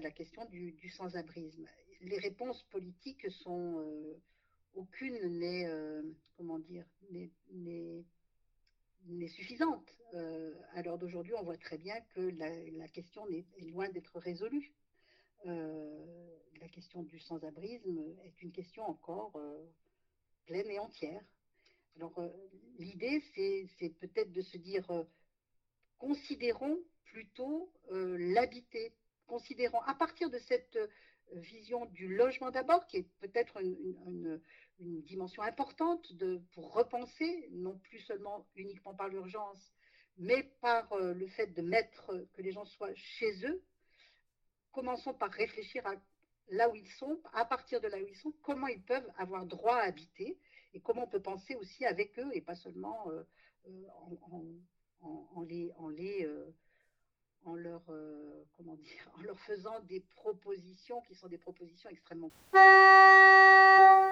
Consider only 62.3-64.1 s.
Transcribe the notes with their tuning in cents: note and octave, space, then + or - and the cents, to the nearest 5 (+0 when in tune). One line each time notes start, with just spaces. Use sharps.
G4 -40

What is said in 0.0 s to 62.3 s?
la question du sans-abrisme. Les réponses politiques sont aucune n'est, euh, comment dire, n'est suffisante. Euh, à l'heure d'aujourd'hui, on voit très bien que la, question est, loin d'être résolue. Euh, la question du sans-abrisme est une question encore pleine et entière. Alors, l'idée, c'est peut-être de se dire, considérons plutôt l'habiter, considérons à partir de cette vision du logement d'abord, qui est peut-être une, dimension importante de, pour repenser, non plus seulement uniquement par l'urgence, mais par euh, le fait de mettre que les gens soient chez eux. Commençons par réfléchir à là où ils sont, à partir de là où ils sont, comment ils peuvent avoir droit à habiter et comment on peut penser aussi avec eux et pas seulement euh, euh en, les, euh, en leur, euh, comment dire, en leur faisant des propositions qui sont des propositions extrêmement